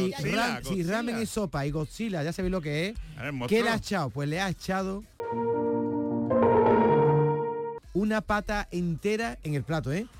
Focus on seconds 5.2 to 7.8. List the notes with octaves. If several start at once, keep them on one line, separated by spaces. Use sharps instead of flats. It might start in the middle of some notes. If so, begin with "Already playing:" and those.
Already playing: A#4
A#2
D4
A#2
D4
A#2
A#2 C5
A#4
A#2
A4
A3 A#4
D3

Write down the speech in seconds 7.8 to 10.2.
una pata entera en el plato, ¿eh?